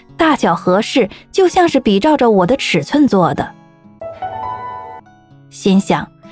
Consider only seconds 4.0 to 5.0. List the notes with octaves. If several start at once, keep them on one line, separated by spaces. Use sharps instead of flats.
E5
F#5
A5
B5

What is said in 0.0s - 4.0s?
大小合适，就像是比照着我的尺寸做的。